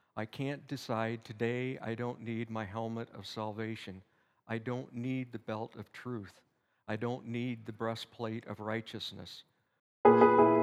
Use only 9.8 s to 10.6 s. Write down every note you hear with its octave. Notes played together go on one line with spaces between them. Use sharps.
A#2 G#4 B4
A#2 G#4 B4
A#2 E4 G#4